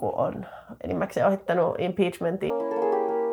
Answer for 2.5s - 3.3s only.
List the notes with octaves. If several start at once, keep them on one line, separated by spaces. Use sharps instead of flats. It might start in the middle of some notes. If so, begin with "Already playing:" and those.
Already playing: A#3 C#4
E4
A4
A#3
G#4
E4 G4
A#3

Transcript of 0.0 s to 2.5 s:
kuin on enimmäkseen ohittanut impeachmentin